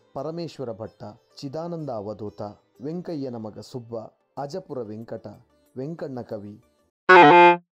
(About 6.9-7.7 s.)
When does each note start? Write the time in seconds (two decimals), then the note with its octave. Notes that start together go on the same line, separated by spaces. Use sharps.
7.09 F#3
7.16 F3
7.23 D3
7.31 F3